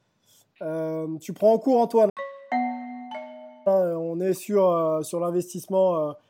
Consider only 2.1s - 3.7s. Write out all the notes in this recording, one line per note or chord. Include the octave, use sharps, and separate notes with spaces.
C#5 C#6
B3 F#5
D#5 A5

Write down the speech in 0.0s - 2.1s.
euh, tu prends en cours Antoine.